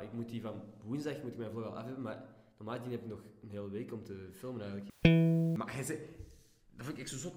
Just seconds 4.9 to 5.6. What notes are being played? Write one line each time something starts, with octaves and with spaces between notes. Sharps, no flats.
E3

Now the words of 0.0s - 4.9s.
Ik moet die van woensdag moet ik mijn vlog al af hebben, maar normaal heb ik nog een hele week om te filmen eigenlijk.